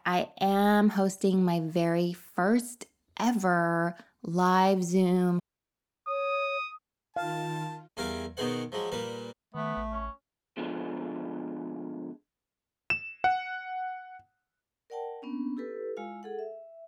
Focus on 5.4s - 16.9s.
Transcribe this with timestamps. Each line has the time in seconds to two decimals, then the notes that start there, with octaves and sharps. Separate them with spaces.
6.08 C#5 D#6
7.16 D#3 F4 F5 A5
7.97 E2 G3 A#4 F5 G#5 D6
8.37 B2 D#3 B3 G#4 C5 F#5
8.72 F3 F#3 G#3
8.92 A#2 G3 A#4 B4
9.54 D#3 A3 B3
9.77 A1
9.92 C#4
10.57 B2 D3 F3 G#3
12.90 E7
13.24 F#5
14.90 A#4 D5 F#5 G5 A5
15.22 A#3 B3 C#4 D4
15.57 E4 G4 A4 B4
15.97 G#3 E4 F4 F5
16.23 G#4 A4 F#5
16.39 E5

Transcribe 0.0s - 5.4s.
I am hosting my very first ever live Zoom